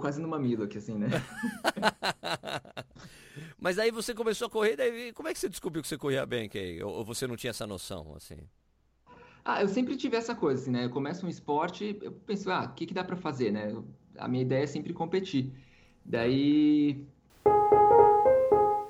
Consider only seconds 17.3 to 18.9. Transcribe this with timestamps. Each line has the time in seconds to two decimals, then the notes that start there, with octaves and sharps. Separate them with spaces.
17.46 G#4
17.72 G#4
17.91 A#4
17.99 G#4
18.25 C5
18.52 G#4